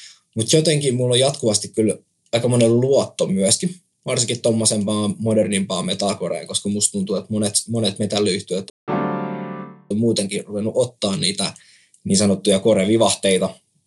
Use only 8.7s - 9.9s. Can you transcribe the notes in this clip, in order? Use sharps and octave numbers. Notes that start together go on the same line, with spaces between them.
D3 F#3 G3 A3 C4 F4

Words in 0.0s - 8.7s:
Mutta jotenkin mulla on jatkuvasti kyllä aika monen luotto myöskin, varsinkin tuommoisempaan modernimpaan metalcoreen, koska musta tuntuu, että monet, monet metalliyhtiöt